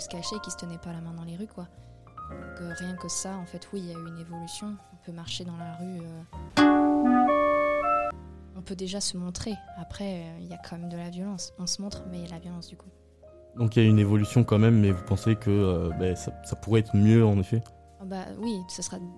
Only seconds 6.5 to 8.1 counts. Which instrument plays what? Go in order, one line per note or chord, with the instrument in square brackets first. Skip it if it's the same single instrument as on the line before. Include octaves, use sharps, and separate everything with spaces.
[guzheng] D4 F#4 G#4
[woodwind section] B3
D5 C#6
D5 F5 E6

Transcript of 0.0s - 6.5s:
se cacher, qui se tenaient pas la main dans les rues, quoi. Donc rien que ça, en fait, oui, il y a eu une évolution. On peut marcher dans la rue,